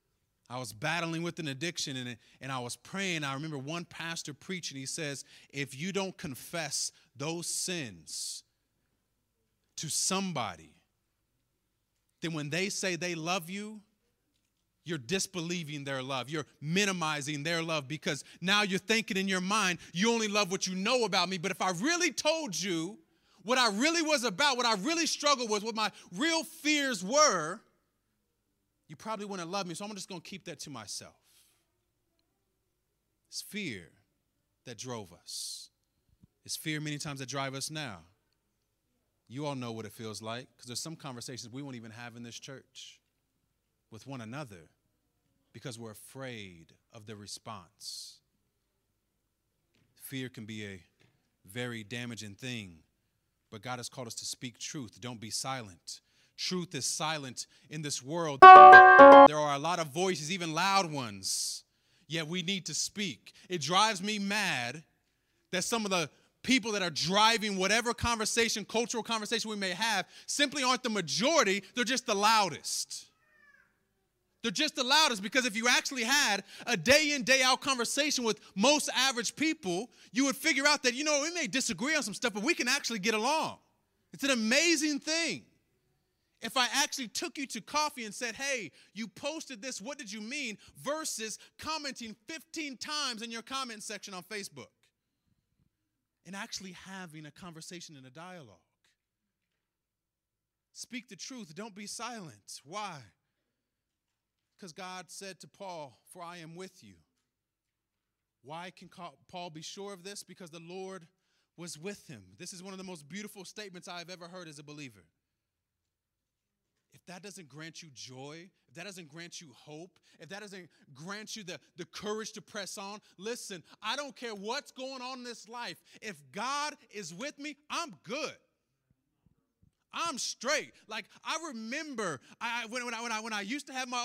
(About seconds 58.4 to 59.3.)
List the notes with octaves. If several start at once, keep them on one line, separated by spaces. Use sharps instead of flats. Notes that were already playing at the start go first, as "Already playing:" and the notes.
F#4
D5
C5
C#4
C6